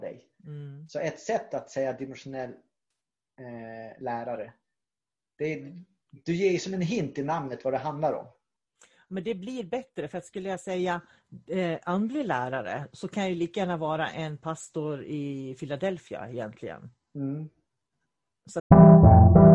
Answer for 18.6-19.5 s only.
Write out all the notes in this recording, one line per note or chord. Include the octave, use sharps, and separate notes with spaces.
E3 G3
F2 A2
E3 G3